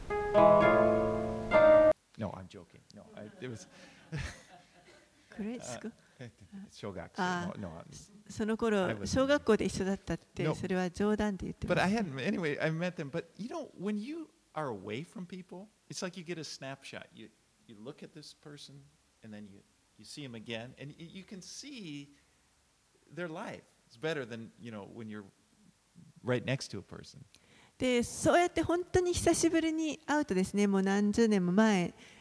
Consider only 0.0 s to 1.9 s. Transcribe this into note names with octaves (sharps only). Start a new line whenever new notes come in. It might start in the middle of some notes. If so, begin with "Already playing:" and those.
G#4
E3 G#3
A2 E3 F4 C#5
D4 D#4 C5 F5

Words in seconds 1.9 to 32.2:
No, I'm joking. No, I, it was 小学校の その頃小学校で一緒だったってそれは冗談で言ってま But I hadn't anyway I met them but you know when you are away from people it's like you get a snapshot you you look at this person and then you you see them again, and you can see their life. It's better than you know when you're right next to a person. でそうやって本当に久しぶりに会うとですねもう何十年も前